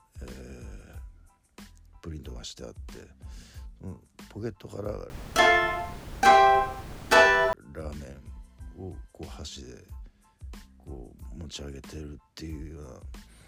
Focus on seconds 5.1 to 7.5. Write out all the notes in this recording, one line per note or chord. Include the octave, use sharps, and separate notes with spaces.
F4 A4 E5
G4 C5 E5 G5
G4 B4 E5 A5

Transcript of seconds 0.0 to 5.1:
えー、プリントがしてあってそのポケットから